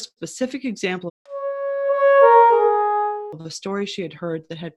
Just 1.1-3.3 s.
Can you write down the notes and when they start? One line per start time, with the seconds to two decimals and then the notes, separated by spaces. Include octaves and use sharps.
1.28 C#5
1.91 C#5
2.22 A#4
2.52 G#4